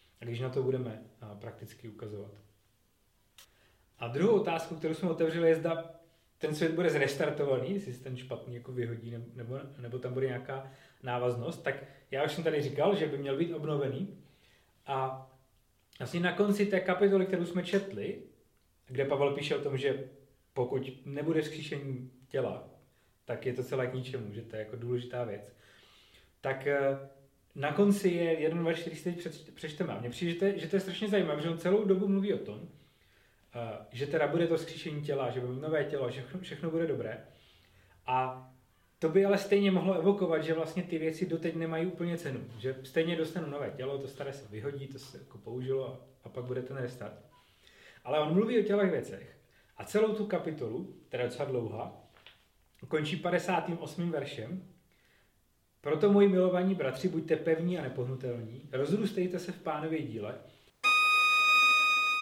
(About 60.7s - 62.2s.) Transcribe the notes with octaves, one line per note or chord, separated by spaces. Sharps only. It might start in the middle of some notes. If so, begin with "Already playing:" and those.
D#6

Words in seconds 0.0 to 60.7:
a když na to budeme uh, prakticky ukazovat. A druhou otázku, kterou jsme otevřeli, je zda ten svět bude zrestartovaný, jestli se ten špatný jako vyhodí, nebo, nebo tam bude nějaká návaznost, tak já už jsem tady říkal, že by měl být obnovený. A vlastně na konci té kapitoly, kterou jsme četli, kde Pavel píše o tom, že pokud nebude vzkříšení těla, tak je to celé k ničemu, že to je jako důležitá věc. Tak eh, na konci je 1, 2, 4, teď přečteme. A mně přijde, že to, je, že to je strašně zajímavé, že on celou dobu mluví o tom, že teda bude to zkříšení těla, že bude nové tělo, že všechno, všechno bude dobré. A to by ale stejně mohlo evokovat, že vlastně ty věci doteď nemají úplně cenu. Že stejně dostanu nové tělo, to staré se vyhodí, to se jako použilo a, pak bude ten restart. Ale on mluví o tělech věcech. A celou tu kapitolu, která je docela dlouhá, končí 58. veršem. Proto, moji milovaní bratři, buďte pevní a nepohnutelní, rozrůstejte se v pánově díle,